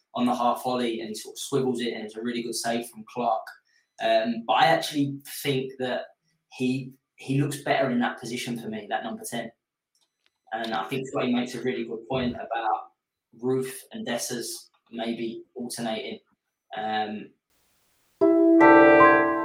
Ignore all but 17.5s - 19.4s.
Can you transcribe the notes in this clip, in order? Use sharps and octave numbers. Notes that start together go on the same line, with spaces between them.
E4 G4
C2 D3 G4 A4 B6
C6 G#6